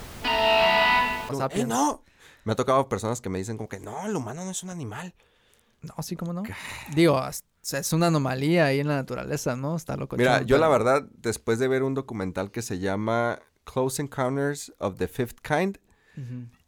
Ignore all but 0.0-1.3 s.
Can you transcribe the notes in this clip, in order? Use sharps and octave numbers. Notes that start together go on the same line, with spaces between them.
A3 B3 E5 A#5